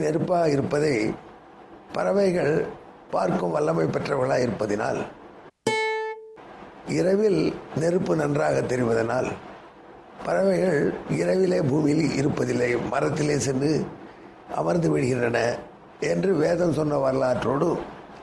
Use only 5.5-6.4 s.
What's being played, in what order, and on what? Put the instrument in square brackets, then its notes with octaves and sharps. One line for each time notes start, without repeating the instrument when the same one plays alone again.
[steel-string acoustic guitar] A4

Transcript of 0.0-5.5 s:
நெருப்பாக இருப்பதை பறவைகள் பார்க்கும் வல்லமை பெற்றவர்களாக இருப்பதினால்